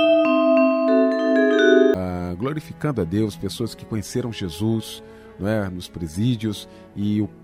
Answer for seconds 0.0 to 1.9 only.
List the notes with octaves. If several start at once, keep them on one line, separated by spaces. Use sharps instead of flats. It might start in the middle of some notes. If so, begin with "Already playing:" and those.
Already playing: D#4 E5
C4
C4
F#4 A4
A4
D#4
G#4
D#4 G4
F#4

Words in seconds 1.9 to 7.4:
glorificando a Deus, pessoas que conheceram Jesus, né? Nos presídios e o